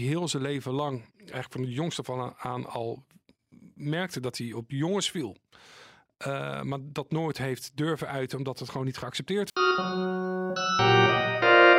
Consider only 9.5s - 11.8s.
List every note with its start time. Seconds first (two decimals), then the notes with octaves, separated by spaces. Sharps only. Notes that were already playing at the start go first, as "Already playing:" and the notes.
9.56 F#4 D#6 F6
9.78 F#3
10.56 E6 F#6
10.79 A#2 F#3 G4 F#5 G5 A#5
11.09 D#5
11.42 F4 A#4 C5 D5 D#5 F5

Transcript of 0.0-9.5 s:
heel zijn leven lang, eigenlijk van de jongste van aan al merkte dat hij op jongens viel. Uh, maar dat nooit heeft durven uiten, omdat het gewoon niet geaccepteerd